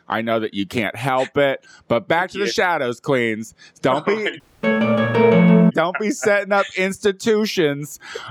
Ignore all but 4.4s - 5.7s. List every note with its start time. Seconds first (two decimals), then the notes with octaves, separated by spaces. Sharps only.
4.63 A3 C#5
4.81 A#2 D5
4.97 A#2 C#5
5.14 A3 A#4
5.31 F3 C#5
5.48 A3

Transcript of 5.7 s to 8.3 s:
Don't be setting up institutions